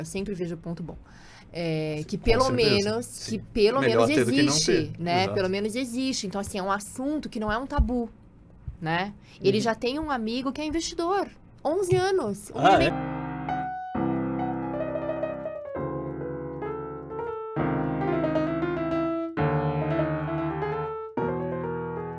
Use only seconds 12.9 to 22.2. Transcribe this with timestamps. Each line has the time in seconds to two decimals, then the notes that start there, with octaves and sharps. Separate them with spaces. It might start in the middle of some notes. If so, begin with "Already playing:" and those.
Already playing: C2 C3 D#3 G5
13.49 F#5
13.95 C2 C3 E3
14.39 F#5
14.63 G#5
14.73 D5
14.80 D#5
14.88 D5
14.95 D#5
15.02 D5
15.09 D#5
15.16 D5
15.23 D#5
15.29 D5
15.45 D#5
15.55 D5
15.65 C#5
15.75 D2 C#3 E3 C5
16.21 B4
16.62 G#4
16.65 A4
17.10 A4
17.19 A#4
17.27 A4
17.56 C#2 C3 D#3
18.01 G4
18.07 F4
18.12 E4
18.24 D#4
18.35 D#4
18.47 E4
18.62 F4
18.77 E4
18.91 E4
19.37 D#2 D3
19.81 D#4
19.90 E4
19.99 D#4
20.28 E4
20.38 E4
20.50 G4
20.62 G#4
20.72 A4
21.17 B2 A#4
21.22 E2
21.28 C5
21.40 C#5
21.52 C5
21.63 A#4
21.97 G#4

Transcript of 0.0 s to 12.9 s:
Eu sempre vejo o ponto bom. É, que pelo menos, sim. que pelo Melhor menos existe, né? exato. Pelo menos existe. Então assim, é um assunto que não é um tabu, né? Ele Uhum. já tem um amigo que é investidor. 11 anos. O Ah, menino é é?